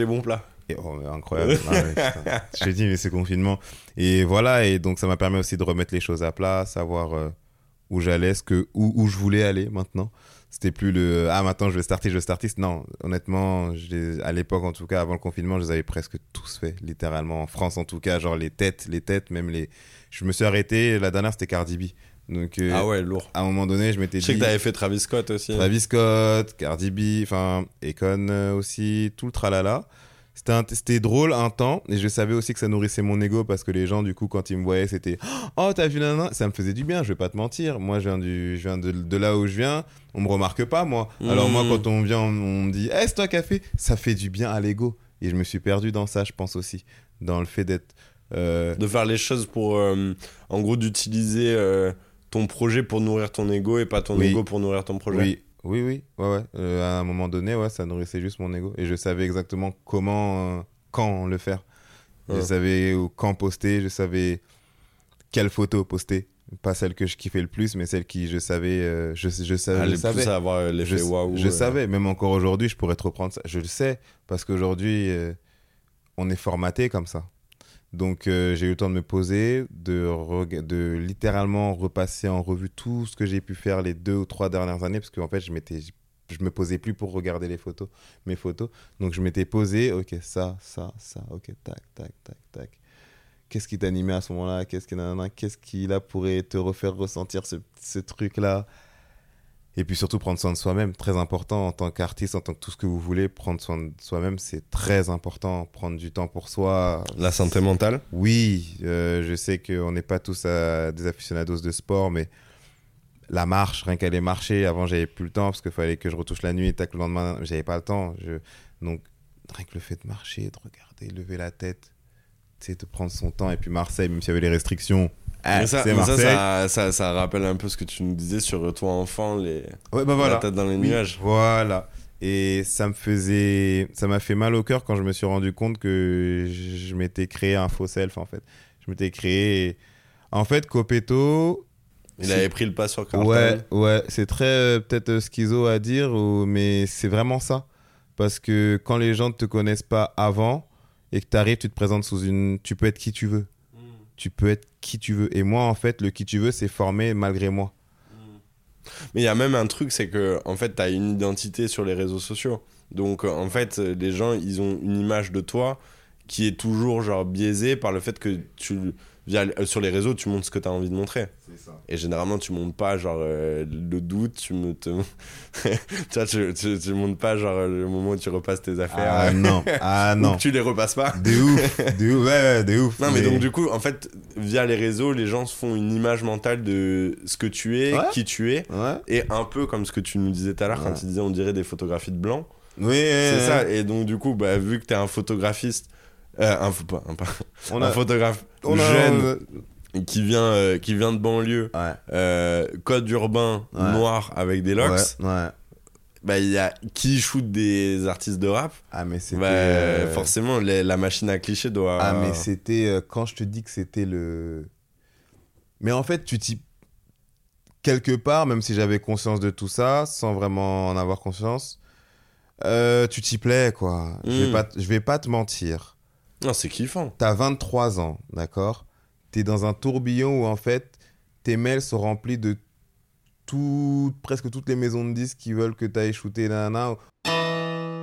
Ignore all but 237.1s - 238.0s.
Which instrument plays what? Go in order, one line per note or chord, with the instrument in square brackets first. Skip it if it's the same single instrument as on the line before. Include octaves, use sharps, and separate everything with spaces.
[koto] E3 D#5 A5